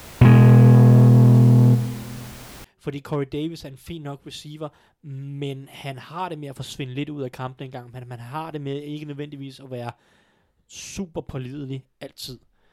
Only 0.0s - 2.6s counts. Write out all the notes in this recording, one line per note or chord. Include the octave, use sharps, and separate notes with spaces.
B2 G#3